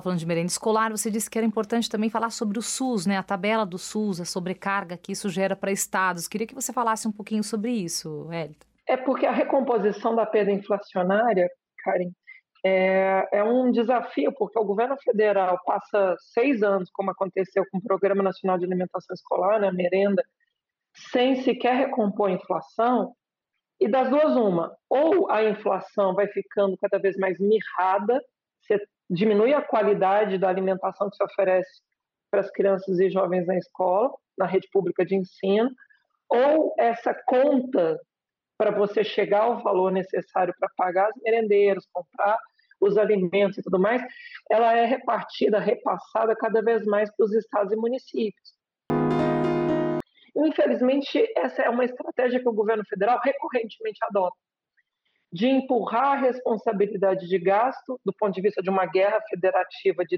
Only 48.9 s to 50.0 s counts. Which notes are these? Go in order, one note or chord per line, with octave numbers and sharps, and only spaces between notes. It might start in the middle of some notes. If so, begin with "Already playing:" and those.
Already playing: D#3 G#3 B3 F4
F4
D#4
F4
D#4